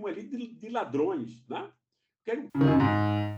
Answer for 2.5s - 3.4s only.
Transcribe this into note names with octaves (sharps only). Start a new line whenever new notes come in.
C#3
D#3
F#2
C3
G#2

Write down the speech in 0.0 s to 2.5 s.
uma elite de, de ladrões, né? O que, é, o